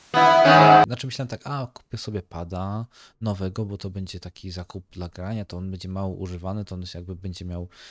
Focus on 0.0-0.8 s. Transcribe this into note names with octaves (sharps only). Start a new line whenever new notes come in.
B3 E4
D#3 B3 C#4
G#2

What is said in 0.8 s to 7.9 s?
Znaczy myślałem tak, a kupię sobie pada nowego, bo to będzie taki zakup dla grania, to on będzie mało używany, to on jakby będzie miał